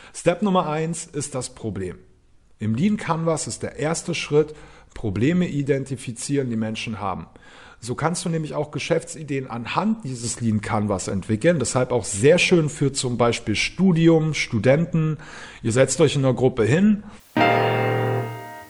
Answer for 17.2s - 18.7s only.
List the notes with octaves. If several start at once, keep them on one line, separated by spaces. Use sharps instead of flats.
A#2 D#4 G4 A4 F5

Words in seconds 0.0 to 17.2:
Step Nummer eins ist das Problem. Im Lean Canvas ist der erste Schritt, Probleme identifizieren, die Menschen haben. So kannst du nämlich auch Geschäftsideen anhand dieses Lean Canvas entwickeln. Deshalb auch sehr schön für zum Beispiel Studium, Studenten. Ihr setzt euch in einer Gruppe hin